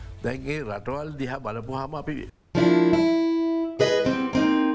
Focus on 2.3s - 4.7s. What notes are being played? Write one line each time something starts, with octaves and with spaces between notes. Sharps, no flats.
F3 G#3 A#3 D4 E4
E4
G#3 G#4 B4 D#5
G3 B3 C4
A#3 C4 D#4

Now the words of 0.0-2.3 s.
දැන්ගේ රටවල් දිහ බලපු හම අපි